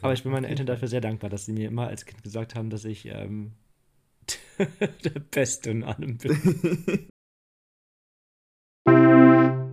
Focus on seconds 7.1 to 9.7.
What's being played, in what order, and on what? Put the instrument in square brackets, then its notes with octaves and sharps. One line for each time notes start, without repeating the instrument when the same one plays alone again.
[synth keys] C3 [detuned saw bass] C4 [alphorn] E4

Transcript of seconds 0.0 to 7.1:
Aber ich bin meinen Eltern dafür sehr dankbar, dass sie mir immer als Kind gesagt haben, dass ich ähm, der Beste in allem bin.